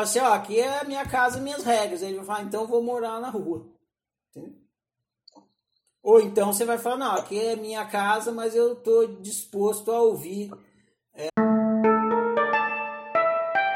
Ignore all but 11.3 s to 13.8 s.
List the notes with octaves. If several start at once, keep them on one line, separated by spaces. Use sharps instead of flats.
A3
A4
A#4
D5
A5
E5
G5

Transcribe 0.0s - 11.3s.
assim, ó, aqui é a minha casa, minhas regras, ele vai falar, então vou morar na rua. Entendeu? Ou então você vai falar, não, aqui é minha casa, mas eu estou disposto a ouvir é,